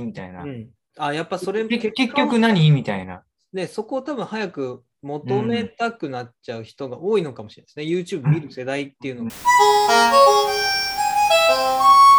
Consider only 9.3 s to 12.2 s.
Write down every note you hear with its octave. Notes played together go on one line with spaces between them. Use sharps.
B5
G#4
A#3
C#5
G#4
G5
G#5
G#5
E5
C4
C#6